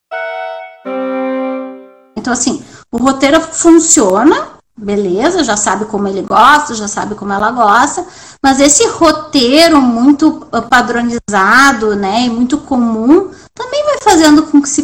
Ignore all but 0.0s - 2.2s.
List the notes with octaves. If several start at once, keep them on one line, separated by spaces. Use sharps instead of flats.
A#4 E5 F#5
G3 C4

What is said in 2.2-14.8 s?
Então, assim, o roteiro funciona, beleza, já sabe como ele gosta, já sabe como ela gosta, mas esse roteiro muito padronizado, né, e muito comum, também vai fazendo com que se